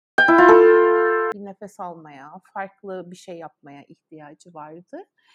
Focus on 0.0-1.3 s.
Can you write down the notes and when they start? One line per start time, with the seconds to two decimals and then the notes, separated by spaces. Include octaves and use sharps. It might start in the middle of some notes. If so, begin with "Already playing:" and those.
0.18 G5
0.28 E4
0.38 F4
0.48 A4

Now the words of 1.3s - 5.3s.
bir nefes almaya, farklı bir şey yapmaya ihtiyacı vardı.